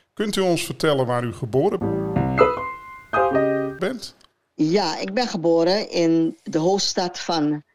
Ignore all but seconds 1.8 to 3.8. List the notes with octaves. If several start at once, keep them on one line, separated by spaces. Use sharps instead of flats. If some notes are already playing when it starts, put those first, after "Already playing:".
A1 G3
C2
B4 D#6 E6 C7
C6
G4 C5 F5 G#5 D#6 G6
C#3 G4 D#5